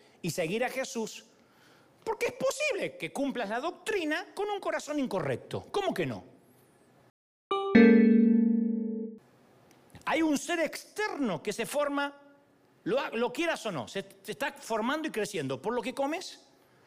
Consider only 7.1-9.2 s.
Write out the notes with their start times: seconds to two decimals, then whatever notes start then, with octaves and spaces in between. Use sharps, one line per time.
7.51 G4 D6
7.75 G#3 A#3 C#4 A4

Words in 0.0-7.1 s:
y seguir a Jesús, porque es posible que cumplas la doctrina con un corazón incorrecto. ¿Cómo que no?